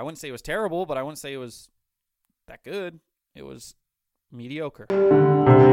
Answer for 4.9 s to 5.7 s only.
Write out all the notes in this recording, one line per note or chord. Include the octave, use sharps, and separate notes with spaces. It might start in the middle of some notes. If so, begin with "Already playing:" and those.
Already playing: G3
D3
C3